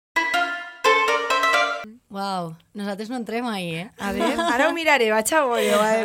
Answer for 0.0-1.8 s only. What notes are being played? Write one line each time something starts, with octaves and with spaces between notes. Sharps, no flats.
E4
F4
A4 C5
A#4 D5
C5 E5
E5
D5 F5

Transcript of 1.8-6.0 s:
Uau, nosaltres no entrem ahí, eh? A ver, ara ho miraré, vaig a veure.